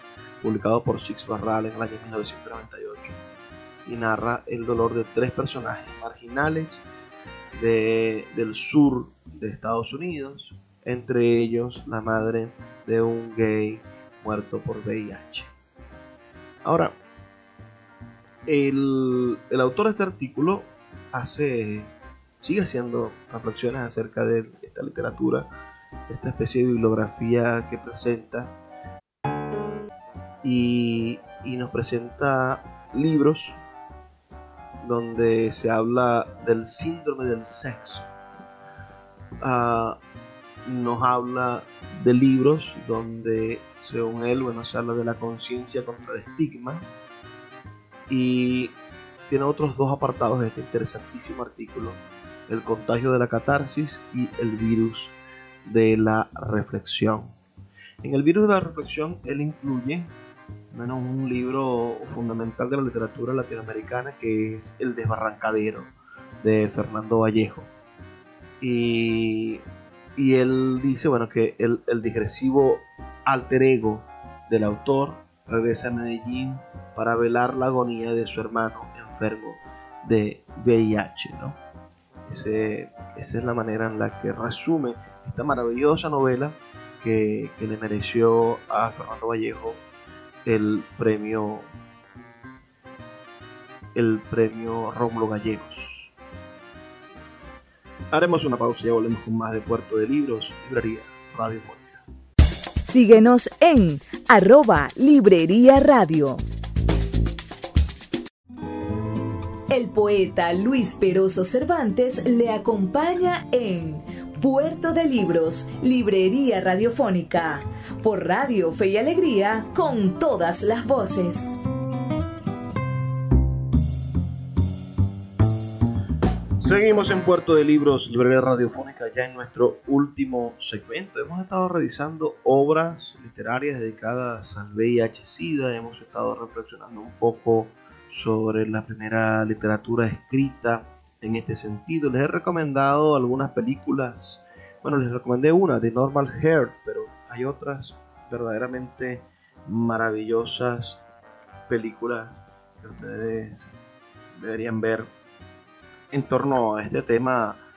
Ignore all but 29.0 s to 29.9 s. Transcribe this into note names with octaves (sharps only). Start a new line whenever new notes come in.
D2 G#5
G#3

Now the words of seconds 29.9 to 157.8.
y, nos presenta libros donde se habla del síndrome del sexo. Ah, nos habla de libros donde, según él, bueno, se habla de la conciencia contra el estigma. Y tiene otros dos apartados de este interesantísimo artículo, el contagio de la catarsis y el virus de la reflexión. En el virus de la reflexión él incluye menos un libro fundamental de la literatura latinoamericana que es El desbarrancadero de Fernando Vallejo. Y, y él dice bueno que el, el digresivo alter ego del autor regresa a Medellín para velar la agonía de su hermano enfermo de VIH. ¿no? esa es la manera en la que resume esta maravillosa novela que, le mereció a Fernando Vallejo el premio el premio Rómulo Gallegos. Haremos una pausa y ya volvemos con más de Puerto de Libros, Librería Radiofónica. Síguenos en arroba Librería Radio. El poeta Luis Peroso Cervantes le acompaña en Puerto de Libros, Librería Radiofónica, por Radio Fe y Alegría, con todas las voces. Seguimos en Puerto de Libros, Librería Radiofónica, ya en nuestro último segmento. Hemos estado revisando obras literarias dedicadas al VIH-Sida, hemos estado reflexionando un poco sobre la primera literatura escrita en este sentido. Les he recomendado algunas películas. Bueno, les recomendé una de Normal Hair, pero hay otras verdaderamente maravillosas películas que ustedes deberían ver en torno a este tema